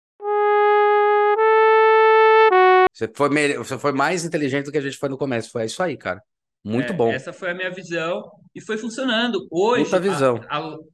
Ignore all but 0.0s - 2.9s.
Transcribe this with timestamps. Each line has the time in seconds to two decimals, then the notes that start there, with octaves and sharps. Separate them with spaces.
0.22 G#4
1.37 A4
2.51 F#4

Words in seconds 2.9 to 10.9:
Você foi, me... você foi mais inteligente do que a gente foi no começo, foi isso aí, cara. Muito É, bom. essa foi a minha visão e foi funcionando. Hoje, a, a,